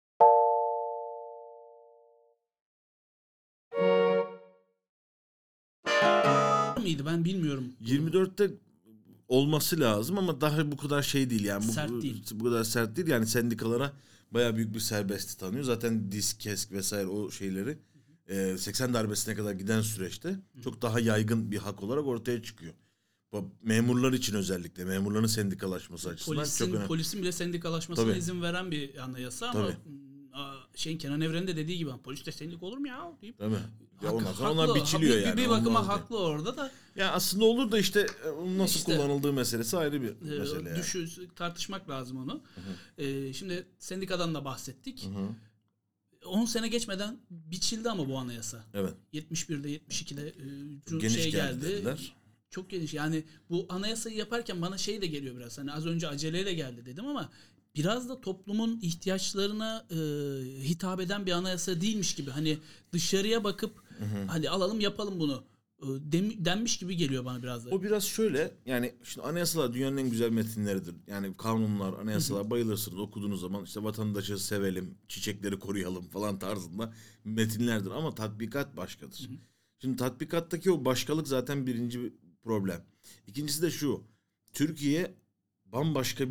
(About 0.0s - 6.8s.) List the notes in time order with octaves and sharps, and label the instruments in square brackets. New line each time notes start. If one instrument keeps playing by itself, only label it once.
[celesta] A#4 D5 F5 A5
[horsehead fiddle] F#3 C#5 [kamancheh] A#4
[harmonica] G#3 D4 F4 [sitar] A#3 D5
[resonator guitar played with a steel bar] G#3 F4 [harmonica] D4 F#5 [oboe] E5
[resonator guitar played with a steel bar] C#3 G#3 A4 [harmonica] B3 G#4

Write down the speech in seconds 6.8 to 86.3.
mıydı? Ben bilmiyorum. 24'te olması lazım ama daha bu kadar şey değil yani. Bu, Sert bu- değil. Bu kadar sert değil yani sendikalara bayağı büyük bir serbestlik tanıyor. Zaten disk, kesk vesaire o şeyleri e, 80 darbesine kadar giden süreçte çok daha yaygın bir hak olarak ortaya çıkıyor. Memurlar için özellikle memurların sendikalaşması açısından çok Polisin, önemli. polisin bile sendikalaşmasına Tabii. izin veren bir anayasa ama Tabii. Şeyin Kenan Evren'in de dediği gibi polis de sendik olur mu ya deyip Değil mi? Ya Hak- sonra haklı, onlar biçiliyor bir, yani. Bir bakıma olmaz haklı orada da Ya aslında olur da işte e, nasıl İşte. kullanıldığı meselesi ayrı bir e, mesele yani. düşü, tartışmak lazım onu. E, şimdi sendikadan da bahsettik. 10 sene geçmeden biçildi ama bu anayasa. Evet. 71'de 72'de e, Geniş şey geldi geldi. dediler. Çok geniş. Yani bu anayasayı yaparken bana şey de geliyor biraz. Hani az önce aceleyle geldi dedim ama biraz da toplumun ihtiyaçlarına e, hitap eden bir anayasa değilmiş gibi. Hani dışarıya bakıp hadi alalım yapalım bunu e, dem- denmiş gibi geliyor bana biraz da. O biraz şöyle yani şimdi anayasalar dünyanın en güzel metinleridir. Yani kanunlar, anayasalar bayılırsınız okuduğunuz zaman işte vatandaşı sevelim, çiçekleri koruyalım falan tarzında metinlerdir ama tatbikat başkadır. Şimdi tatbikattaki o başkalık zaten birinci bir problem. İkincisi de şu. Türkiye bambaşka